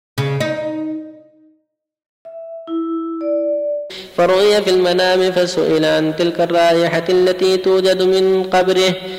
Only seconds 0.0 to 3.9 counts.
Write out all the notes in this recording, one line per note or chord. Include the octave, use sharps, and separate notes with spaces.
C#3
D#4
E5
E4
D5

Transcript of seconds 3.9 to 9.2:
فرؤي في المنام فسئل عن تلك الرائحة التي توجد من قبره.